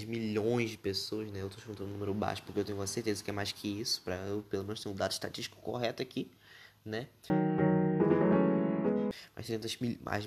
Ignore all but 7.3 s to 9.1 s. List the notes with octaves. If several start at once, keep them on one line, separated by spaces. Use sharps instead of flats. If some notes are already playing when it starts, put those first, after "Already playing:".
Already playing: D#3 F#3
D#3 F#3
E3 G#3
E3 G#3
F#3 A3
A3 C#4
G#3 B3